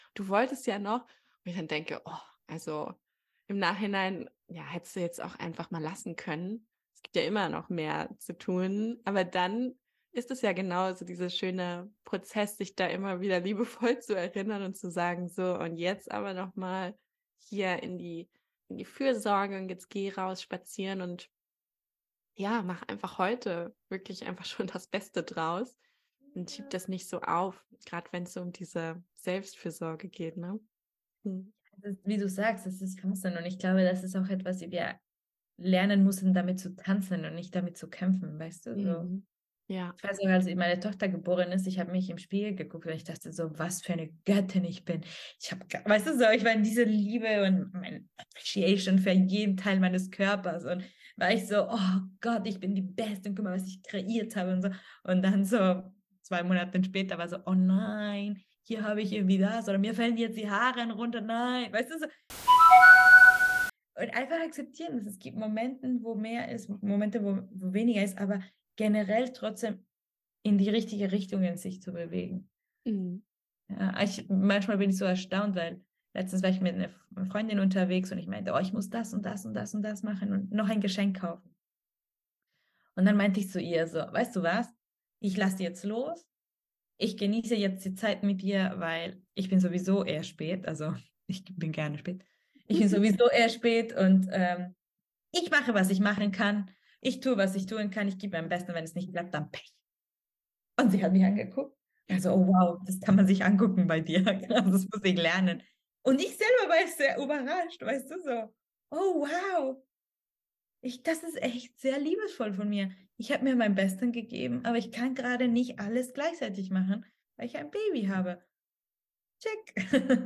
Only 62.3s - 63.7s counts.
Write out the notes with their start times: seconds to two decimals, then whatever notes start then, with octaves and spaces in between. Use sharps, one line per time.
62.48 B5
62.59 E6
62.70 F#5
62.81 F#6